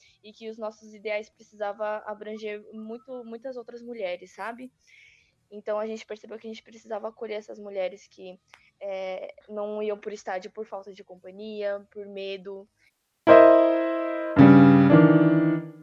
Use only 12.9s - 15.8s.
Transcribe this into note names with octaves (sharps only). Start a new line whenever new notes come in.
E4 A#4 C5 D#5 E5
G2 C#3 G3
D#3 E3 D4